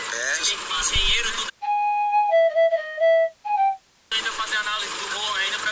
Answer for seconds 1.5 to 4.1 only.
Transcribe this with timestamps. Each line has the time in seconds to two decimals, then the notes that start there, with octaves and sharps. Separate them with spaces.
1.62 G#5
2.30 E5
2.48 D#5
2.54 E5
2.69 E5
2.76 D#5
2.98 E5
3.44 G#5
3.55 G5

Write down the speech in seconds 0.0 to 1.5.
É. Tem engenheiro tudo